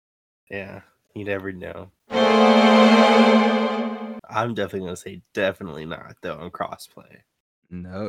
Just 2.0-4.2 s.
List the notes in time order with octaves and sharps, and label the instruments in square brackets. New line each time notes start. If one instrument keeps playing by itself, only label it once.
[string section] A3 A#3 G#4 C5 D5 F#5